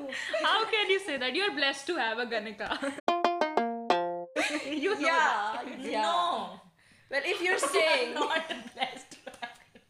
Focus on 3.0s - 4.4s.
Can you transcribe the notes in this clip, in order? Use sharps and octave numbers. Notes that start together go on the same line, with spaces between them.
F4
F4
D#4
A#3
F3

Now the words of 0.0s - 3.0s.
How can you say that you are blessed to have a Ganika.